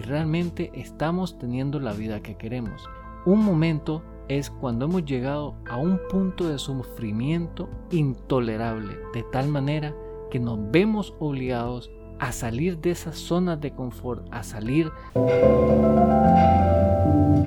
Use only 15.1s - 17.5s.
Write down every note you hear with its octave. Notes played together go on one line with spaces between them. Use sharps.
C3 B4
D2 C5
D2 C5
E5
G3 F5
G5
F2 G5
E5
G1
D5
G1
D3
C3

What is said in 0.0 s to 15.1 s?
realmente estamos teniendo la vida que queremos. Un momento es cuando hemos llegado a un punto de sufrimiento intolerable, de tal manera que nos vemos obligados a salir de esas zonas de confort, a salir